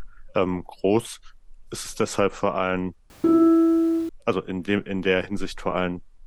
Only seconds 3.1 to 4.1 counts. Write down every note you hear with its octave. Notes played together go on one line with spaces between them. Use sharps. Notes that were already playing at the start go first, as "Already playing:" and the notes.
E4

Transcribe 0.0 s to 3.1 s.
Ähm, groß ist es deshalb vor allem,